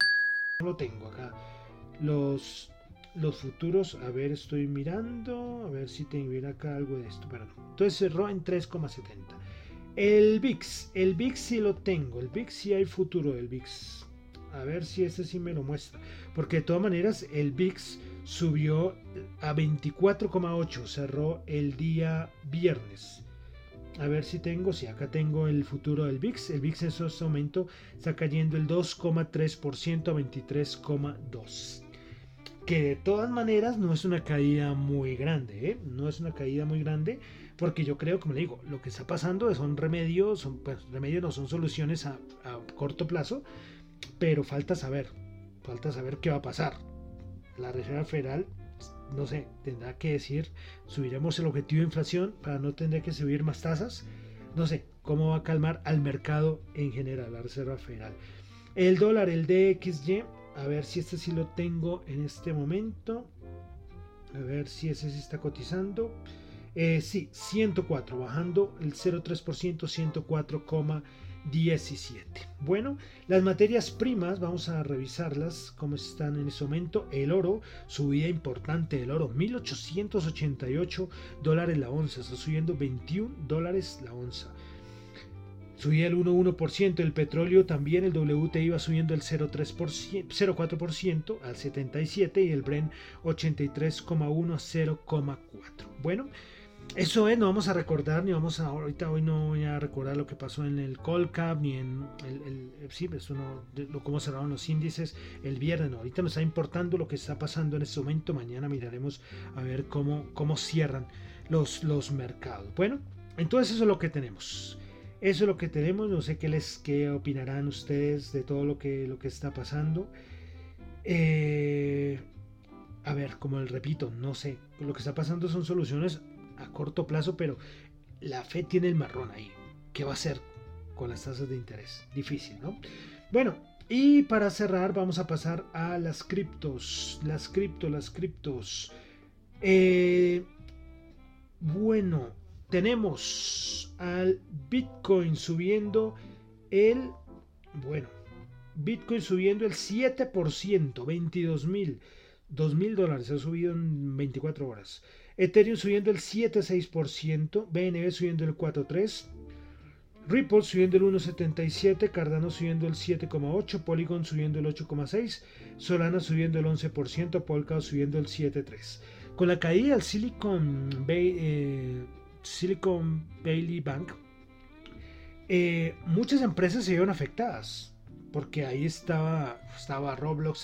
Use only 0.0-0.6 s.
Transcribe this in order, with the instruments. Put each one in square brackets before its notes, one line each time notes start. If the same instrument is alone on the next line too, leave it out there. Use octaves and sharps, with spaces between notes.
[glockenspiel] G#6